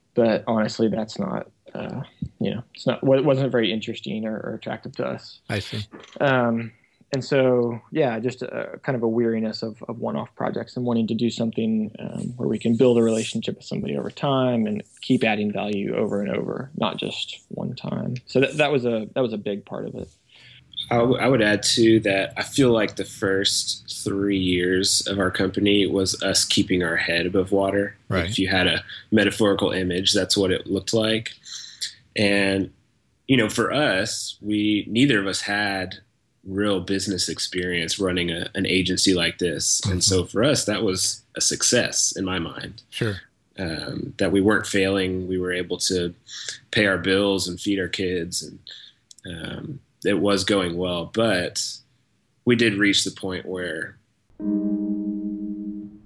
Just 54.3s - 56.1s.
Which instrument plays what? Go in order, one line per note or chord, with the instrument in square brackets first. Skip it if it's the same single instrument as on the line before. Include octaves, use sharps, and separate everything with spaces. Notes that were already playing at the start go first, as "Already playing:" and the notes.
[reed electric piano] G3 G#3 D#4